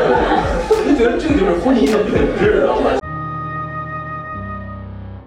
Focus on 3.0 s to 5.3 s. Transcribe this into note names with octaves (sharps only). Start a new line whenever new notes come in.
E2 B2 D#3 D#5
C2 G2 G3